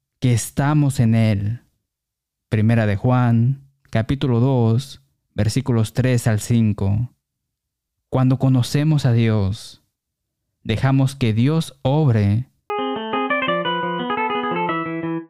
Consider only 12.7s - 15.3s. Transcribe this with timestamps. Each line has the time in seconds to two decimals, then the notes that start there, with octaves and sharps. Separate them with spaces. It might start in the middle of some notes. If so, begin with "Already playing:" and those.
Already playing: G#4
12.79 C4
12.96 A3
13.13 C4 G#4
13.30 C4 D5
13.42 C5
13.48 F3 D5
13.65 F3 B4
13.83 F3
13.99 B3
14.10 G#4
14.17 B3 A4
14.30 G#4
14.35 B3
14.43 G#4
14.51 F3 A4
14.69 E3 E5
14.86 E3
15.03 E3